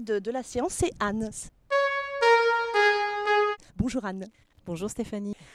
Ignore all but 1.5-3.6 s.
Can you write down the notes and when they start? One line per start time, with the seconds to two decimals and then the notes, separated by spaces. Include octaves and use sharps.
1.71 C#5
2.22 A#4
2.75 G#4
3.26 G#4